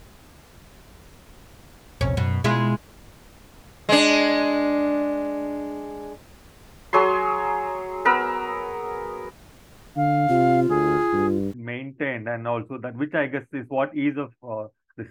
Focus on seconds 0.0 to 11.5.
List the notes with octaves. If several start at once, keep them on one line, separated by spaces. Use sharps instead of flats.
E1 A#1 C3 C#4
F#2 B2
B2 G#3 E4 F4
G#3 D4
F#3 G#4 C#5 C6
B3 A#4 E6
D3 F5
C3 F4
D2 G#4
G2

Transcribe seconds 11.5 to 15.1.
maintained, and also that which I guess is what ease of uh, the